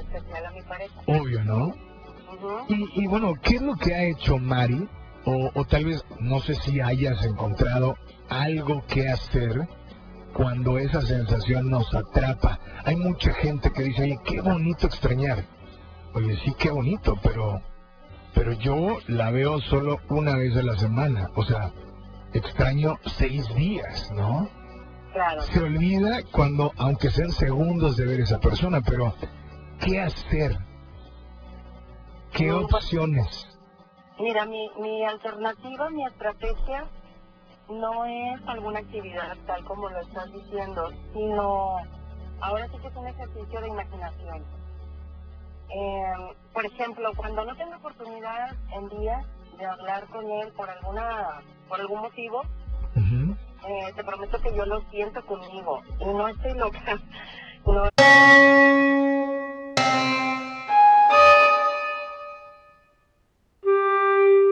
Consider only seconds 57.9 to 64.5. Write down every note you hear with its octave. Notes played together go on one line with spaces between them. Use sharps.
C#4
C4
G#5
D5 D#6
G4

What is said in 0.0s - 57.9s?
especial a mi pareja. Obvio, ¿no? Ujú. Y, y bueno, ¿qué es lo que ha hecho Mari? O, o tal vez, no sé si hayas encontrado algo que hacer cuando esa sensación nos atrapa. Hay mucha gente que dice, oye, qué bonito extrañar. Oye, sí, qué bonito, pero, pero yo la veo solo una vez a la semana. O sea, extraño seis días, ¿no? Claro. Se olvida cuando, aunque sean segundos de ver esa persona, pero ¿qué hacer? ¿Qué No, pues- opciones? Mira, mi, mi alternativa, mi estrategia no es alguna actividad tal como lo estás diciendo, sino ahora sí que es un ejercicio de imaginación. Eh, por ejemplo, cuando no tengo oportunidad en días de hablar con él por alguna por algún motivo, eh, te prometo que yo lo siento conmigo. Y no estoy loca, no